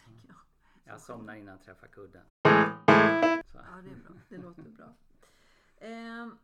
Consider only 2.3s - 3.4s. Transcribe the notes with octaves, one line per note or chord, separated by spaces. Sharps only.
A2 E3 G#3
A2 E3 G#3 E4
E4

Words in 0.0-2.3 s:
tänker jag. Jag somnar innan jag träffar kudden.